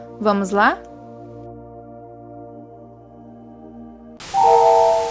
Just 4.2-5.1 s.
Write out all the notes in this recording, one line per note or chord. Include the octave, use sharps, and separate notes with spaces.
A#4 E5 G5 A5 A#5